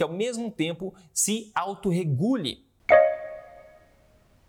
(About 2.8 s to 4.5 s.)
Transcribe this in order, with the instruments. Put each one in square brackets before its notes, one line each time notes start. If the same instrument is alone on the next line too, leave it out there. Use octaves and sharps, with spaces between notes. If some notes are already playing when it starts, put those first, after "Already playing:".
[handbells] C#5 D#5 F5 C#7